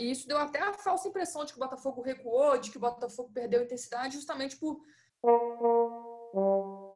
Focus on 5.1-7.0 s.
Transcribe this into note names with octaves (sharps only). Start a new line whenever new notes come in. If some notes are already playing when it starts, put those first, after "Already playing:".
A#3
A#3
G3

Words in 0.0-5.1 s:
E isso deu até a falsa impressão de que o Botafogo recuou, de que o Botafogo perdeu intensidade, justamente por